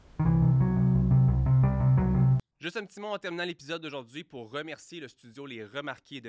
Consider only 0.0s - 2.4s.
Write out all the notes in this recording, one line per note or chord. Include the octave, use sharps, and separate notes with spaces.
D#3
C2 E3
C3
C2 F#3
C3
C2
C3
C2
C3
C2 G3
C3
C2 F#3
C3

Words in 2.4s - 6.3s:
Juste un petit mot en terminant l'épisode d'aujourd'hui pour remercier le studio Les Remarqués de